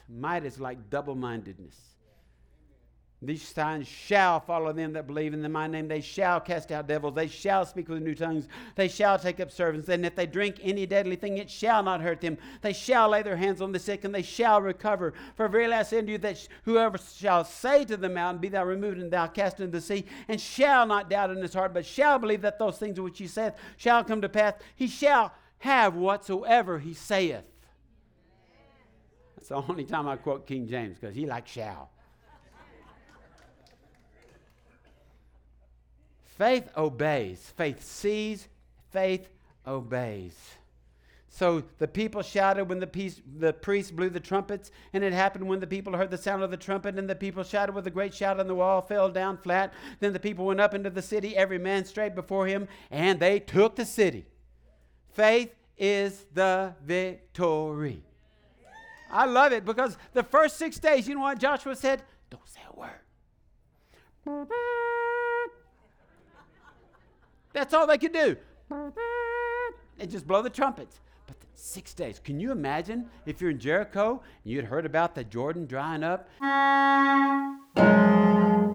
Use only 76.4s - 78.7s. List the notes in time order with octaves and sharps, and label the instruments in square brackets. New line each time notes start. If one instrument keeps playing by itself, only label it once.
[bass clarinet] C#4
[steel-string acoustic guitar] F#2 G#3 [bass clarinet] F3